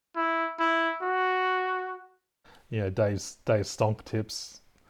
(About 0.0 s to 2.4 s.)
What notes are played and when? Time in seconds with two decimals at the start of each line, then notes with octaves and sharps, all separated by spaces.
0.17 E4
0.60 E4
1.02 F#4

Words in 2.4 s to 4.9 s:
you know Dave's Dave's stomp tips